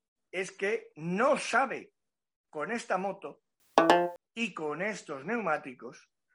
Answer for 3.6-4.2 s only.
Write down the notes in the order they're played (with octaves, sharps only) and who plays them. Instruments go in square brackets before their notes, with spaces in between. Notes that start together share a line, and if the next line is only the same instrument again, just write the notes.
[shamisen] E3
F3